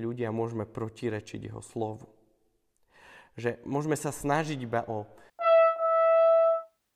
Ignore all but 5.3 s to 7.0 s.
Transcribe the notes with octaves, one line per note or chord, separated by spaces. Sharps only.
E5
E5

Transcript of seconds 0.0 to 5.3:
ľudia môžeme protirečiť jeho slovu. Že môžeme sa snažiť iba o